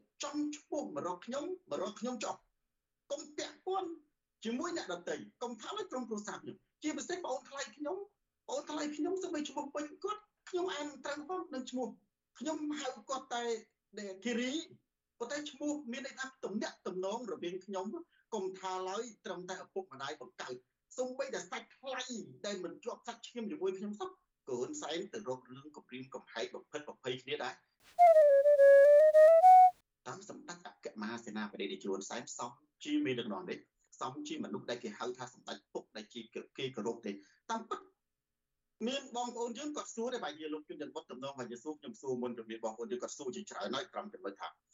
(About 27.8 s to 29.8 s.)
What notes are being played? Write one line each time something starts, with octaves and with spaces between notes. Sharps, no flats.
F5
E5
D#5
D5
C#5
D5
C#5
D5
D#5
D#5
E5
F#5